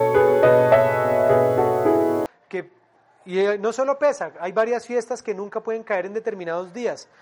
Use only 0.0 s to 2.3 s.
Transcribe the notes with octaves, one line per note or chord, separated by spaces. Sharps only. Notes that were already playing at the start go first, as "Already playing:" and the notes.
Already playing: B2 A4 C#5
G#4 B4
B2 B4 D#5
C#5 E5
B2 G#4 B4
F#4 A4
E4 G#4